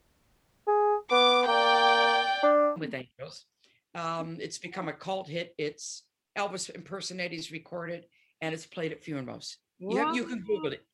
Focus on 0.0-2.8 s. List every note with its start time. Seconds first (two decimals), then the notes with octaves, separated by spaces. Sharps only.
0.67 G#4
1.11 B3 D6
1.47 A#3 D5 G5
2.43 D4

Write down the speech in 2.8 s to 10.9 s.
with Angels. Um, it's become a cult hit. It's Elvis impersonators recorded, and it's played at funerals. You, have- you can Google it.